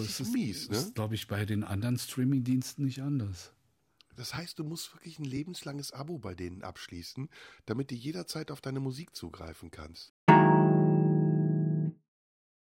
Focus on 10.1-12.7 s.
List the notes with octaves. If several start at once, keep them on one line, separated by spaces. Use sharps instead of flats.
A#2 D#3 F#3 G#3 E4 A#5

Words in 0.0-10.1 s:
Es ist mies. Ne? Ist, glaube ich, bei den anderen Streaming-Diensten nicht anders. Das heißt, du musst wirklich ein lebenslanges Abo bei denen abschließen, damit du jederzeit auf deine Musik zugreifen kannst.